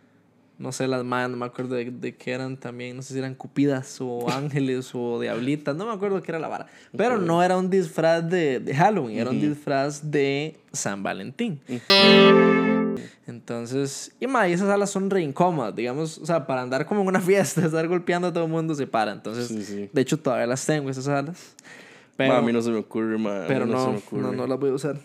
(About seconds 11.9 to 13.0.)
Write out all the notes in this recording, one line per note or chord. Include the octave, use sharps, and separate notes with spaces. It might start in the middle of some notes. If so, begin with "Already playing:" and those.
Already playing: G3
F3 A3 C4 A4